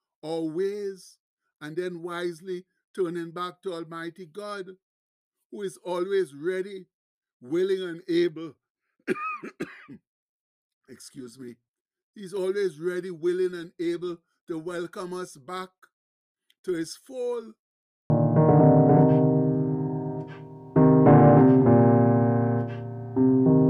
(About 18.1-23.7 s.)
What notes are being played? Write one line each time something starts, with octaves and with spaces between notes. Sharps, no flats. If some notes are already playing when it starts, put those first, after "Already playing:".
Already playing: A#2 D3 D#3
D#3
D3
C3 D#3
D3
C3 D#3
C3 D#3
A#2 D3
C3
C3
A#2
C3
C3 D#3